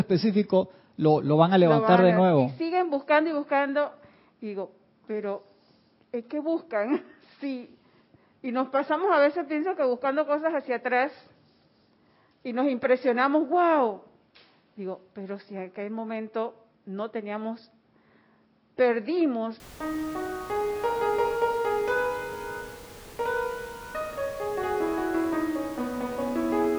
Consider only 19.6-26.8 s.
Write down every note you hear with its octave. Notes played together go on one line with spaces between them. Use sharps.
D#4
F#4
G#4
A#4
G#4
A#4
A#4
G#4
B4
A#4
B4
D#5
D#5
C#5
G#4
F#4
G#4
E4
F#4
E4
D#4
C#4
B3
B3
C#4
E4
G#4